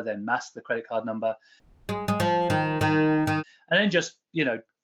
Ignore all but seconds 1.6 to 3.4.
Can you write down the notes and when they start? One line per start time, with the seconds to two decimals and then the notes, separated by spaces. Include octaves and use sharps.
1.89 G#3
2.08 G#3
2.20 F3
2.50 D#3
2.81 D#3
3.27 D#3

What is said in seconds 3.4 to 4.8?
and then just, you know,